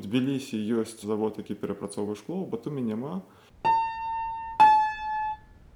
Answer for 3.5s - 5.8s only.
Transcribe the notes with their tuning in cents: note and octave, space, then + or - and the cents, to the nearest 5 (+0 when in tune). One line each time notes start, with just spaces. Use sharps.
A5 +45
A5 -40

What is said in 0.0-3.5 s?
тбілісі ёсць завод які перапрацоўвае шкло батуме няма